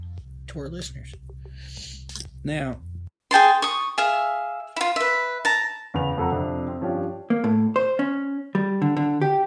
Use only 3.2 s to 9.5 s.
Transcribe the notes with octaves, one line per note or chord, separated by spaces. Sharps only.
G#4 G5 A5 C6
C#6 D#6
G#4 E5 F5
E4 F4
B4 E5
A5 A#5
E2 C#3 B4 F7
F2 A4 F#5 A#5
F2 C3 F3 D4
C4
G2 F3 C#4 D4 G4
A#3
A2
C5
C#4
G3
D3
D3
G4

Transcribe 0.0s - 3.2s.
to our listeners. Now,